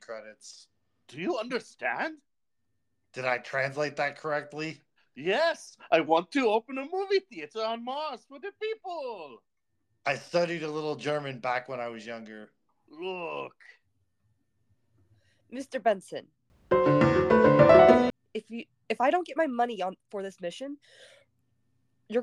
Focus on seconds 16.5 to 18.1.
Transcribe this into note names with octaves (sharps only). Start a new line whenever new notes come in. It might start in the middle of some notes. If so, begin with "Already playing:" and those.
F#3 C5
D3
E2
F#3
A3 B4
D3 C5
E2 D5
E5
F#3 F#5
B3